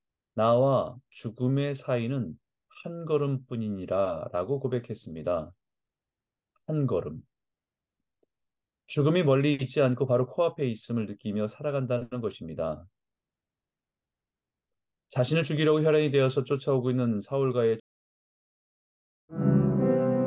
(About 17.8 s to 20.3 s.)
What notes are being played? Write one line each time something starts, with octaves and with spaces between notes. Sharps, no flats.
C#2 E3 F#3 G3
C3 E3 G3 B3 C4